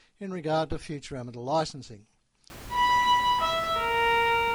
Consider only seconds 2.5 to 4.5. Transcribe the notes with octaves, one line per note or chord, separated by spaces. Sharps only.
B5
E5
A#4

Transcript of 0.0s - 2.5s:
in regard to future amateur licensing.